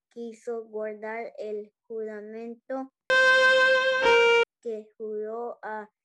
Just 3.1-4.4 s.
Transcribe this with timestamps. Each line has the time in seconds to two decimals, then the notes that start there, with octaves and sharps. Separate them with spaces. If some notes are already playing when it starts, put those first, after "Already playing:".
Already playing: C5
4.03 A#4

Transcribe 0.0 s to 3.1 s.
quiso guardar el juramento